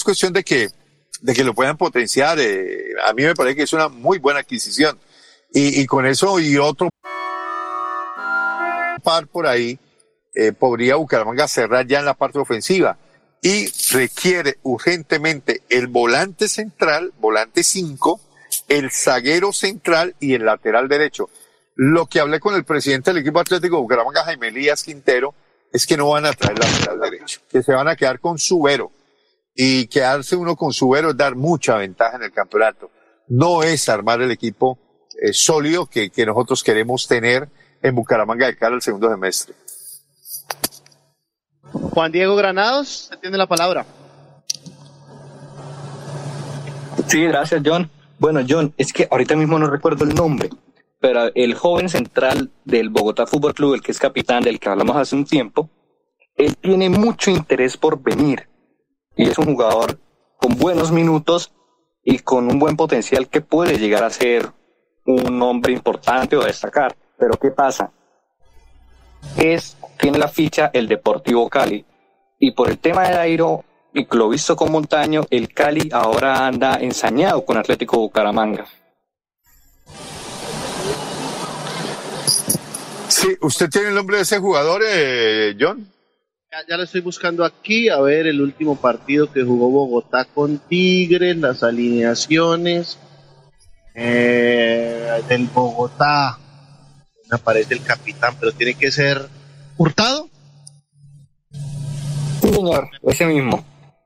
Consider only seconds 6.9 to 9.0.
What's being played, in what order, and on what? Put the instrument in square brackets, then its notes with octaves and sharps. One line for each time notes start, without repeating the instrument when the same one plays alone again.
[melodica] E4 F#4 D5 [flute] C#6
[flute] D#6
[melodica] G#3 C4 E4 [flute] F6
[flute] F4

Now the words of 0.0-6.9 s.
cuestión de que, de que lo puedan potenciar. eh, a mí me parece que es una muy buena adquisición. Y, y con eso y otro